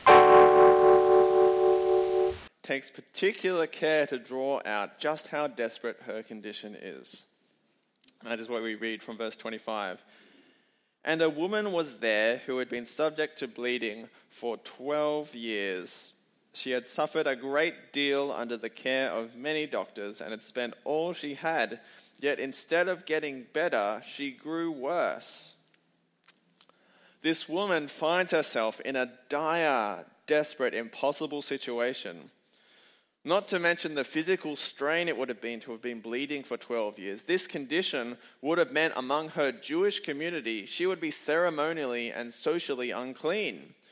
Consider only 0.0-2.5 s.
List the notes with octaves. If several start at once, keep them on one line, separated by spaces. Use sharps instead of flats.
F#4 A4 D5 G5 C6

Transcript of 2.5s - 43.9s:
takes particular care to draw out just how desperate her condition is. That is what we read from verse 25. And a woman was there who had been subject to bleeding for 12 years. She had suffered a great deal under the care of many doctors and had spent all she had, yet instead of getting better, she grew worse. This woman finds herself in a dire, desperate, impossible situation. Not to mention the physical strain it would have been to have been bleeding for 12 years. This condition would have meant among her Jewish community, she would be ceremonially and socially unclean.